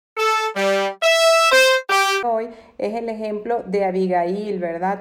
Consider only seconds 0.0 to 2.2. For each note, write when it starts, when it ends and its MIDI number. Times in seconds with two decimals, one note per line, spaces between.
0.17 0.48 69
0.56 0.88 55
1.02 1.51 76
1.51 1.74 72
1.89 2.19 67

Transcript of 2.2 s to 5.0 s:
hoy es el ejemplo de Abigail, ¿verdad?